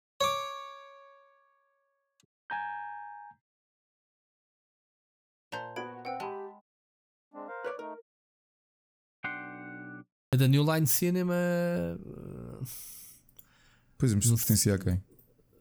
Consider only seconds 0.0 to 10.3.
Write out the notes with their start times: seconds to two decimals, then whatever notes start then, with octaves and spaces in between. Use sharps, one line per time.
0.21 C#5 D6
2.50 G#5 A#5 G6
5.52 A#2 C5 A5 A#5 G6
5.76 B3 F#4 B5 G#6 D7
6.05 C4 B4 F#5 G5 E6
6.20 G#3 G4 A5 B5
7.34 G#3 C4 D4
7.48 A#4 C5 F5
7.64 B4 C#5 D5
7.79 A3 D#4 A#4
9.24 B1 D4 F#5 G5 C6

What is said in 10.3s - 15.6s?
É da New Line Cinema. Pois é, mas pertencia a quem?